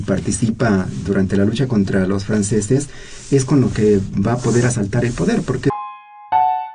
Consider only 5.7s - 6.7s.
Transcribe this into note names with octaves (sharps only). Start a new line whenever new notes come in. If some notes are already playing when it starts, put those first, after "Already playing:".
Already playing: G#5 C6
F#5 A5